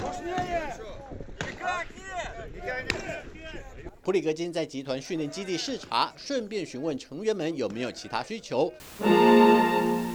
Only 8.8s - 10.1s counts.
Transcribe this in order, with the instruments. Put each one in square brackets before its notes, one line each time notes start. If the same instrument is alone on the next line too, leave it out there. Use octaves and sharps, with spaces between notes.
[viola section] F3 G#3 A#3 A5 A#5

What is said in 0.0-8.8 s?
Нужнее! Никак! 普里格金在集团训练基地视察，顺便询问成员们有没有其他需求。